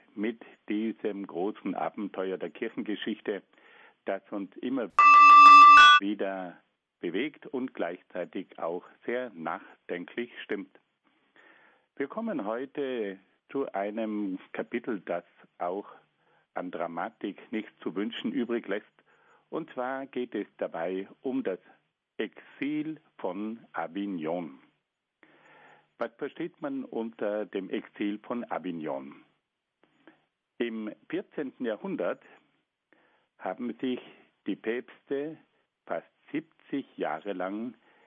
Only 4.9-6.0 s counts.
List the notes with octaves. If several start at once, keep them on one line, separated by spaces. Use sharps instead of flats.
D6
D6
D6
D6
D6
F#6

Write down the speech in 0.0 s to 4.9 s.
mit diesem großen Abenteuer der Kirchengeschichte, das uns immer